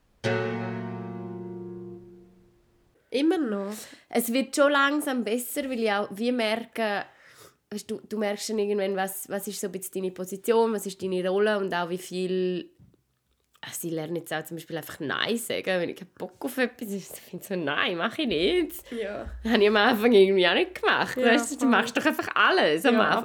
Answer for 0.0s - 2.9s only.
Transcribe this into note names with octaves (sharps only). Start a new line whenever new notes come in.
A#2 F#3 A3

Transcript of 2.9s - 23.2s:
immer noch. Es wird schon langsam besser, weil ich auch wie merke, weißt, du, du merkst dann irgendwann, was, was ist so ein bisschen deine Position, was ist deine Rolle und auch wie viel... Also ich lerne jetzt auch zum Beispiel einfach Nein sagen, wenn ich keinen Bock auf etwas habe. Ich finde so, nein, mache ich nicht. Ja. Das habe ich am Anfang irgendwie auch nicht gemacht. Ja, weißt du, du machst doch einfach alles am Ja, Anfang.